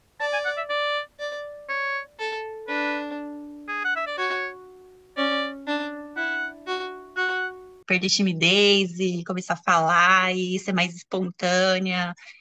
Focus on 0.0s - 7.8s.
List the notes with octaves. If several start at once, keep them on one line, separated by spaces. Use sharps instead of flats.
D5 A5
G#5
F#5
E5
D5
D5
C#5
A4
D4 B4
G#4
F#5
E5
D5
F#4 C#5
C#4 D5
D4
E4 F#5
F#4
F#4 F#5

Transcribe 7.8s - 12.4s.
perder timidez e começar a falar e ser mais espontânea